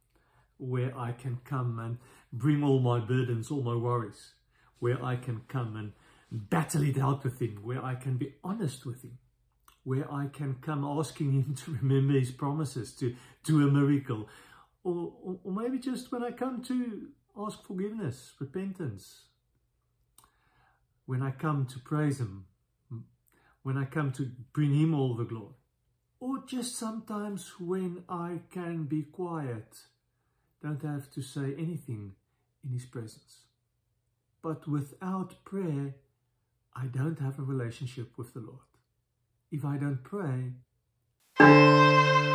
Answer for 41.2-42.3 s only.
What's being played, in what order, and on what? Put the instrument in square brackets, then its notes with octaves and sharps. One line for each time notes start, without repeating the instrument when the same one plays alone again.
[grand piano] D3 [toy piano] D4 [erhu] C5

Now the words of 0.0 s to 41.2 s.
where I can come and bring all my burdens, all my worries, where I can come and battle it out with him, where I can be honest with him, where I can come asking him to remember his promises, to do a miracle, or, or, or maybe just when I come to ask forgiveness, repentance, when I come to praise him, when I come to bring him all the glory or just sometimes when I can be quiet, don't have to say anything in His presence. But without prayer, I don't have a relationship with the Lord. If I don't pray,